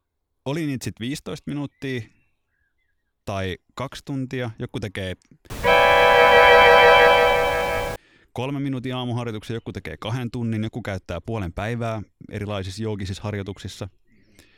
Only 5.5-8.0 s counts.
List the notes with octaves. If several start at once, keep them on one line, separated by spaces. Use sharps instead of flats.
B4 C#5 D5 E5 G5 G#5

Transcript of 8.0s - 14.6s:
kolme minuutin aamuharjoituksia, joku tekee kahden tunnin, joku käyttää puolen päivää erilaisissa joogisissa harjoituksissa.